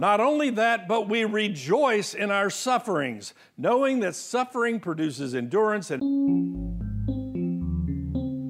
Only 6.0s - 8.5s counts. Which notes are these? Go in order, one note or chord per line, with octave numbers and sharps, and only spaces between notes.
C#4
F3
G#1
G#2
C4
F3
D#2
C#3
C4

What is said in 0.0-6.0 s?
Not only that, but we rejoice in our sufferings, knowing that suffering produces endurance, and